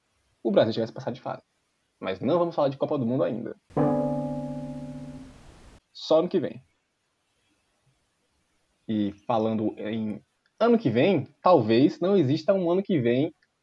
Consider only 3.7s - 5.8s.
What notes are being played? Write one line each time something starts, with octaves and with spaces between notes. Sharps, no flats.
D3 B3 C4 D5 G#5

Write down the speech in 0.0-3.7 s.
o Brasil tivesse passado de fase. Mas não vamos falar de Copa do Mundo ainda.